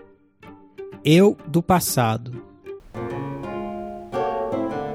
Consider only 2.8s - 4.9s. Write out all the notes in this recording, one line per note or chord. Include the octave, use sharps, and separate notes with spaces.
F2 A#2
C#3
G#3 F4
A#3 F#4 G4 A4 C#5
C4 E4
D3 A#3